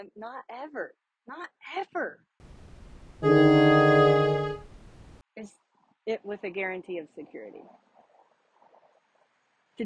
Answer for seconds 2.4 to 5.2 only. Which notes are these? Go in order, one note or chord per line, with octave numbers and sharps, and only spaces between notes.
D3 D#3 G#4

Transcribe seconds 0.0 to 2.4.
uh, not ever, not ever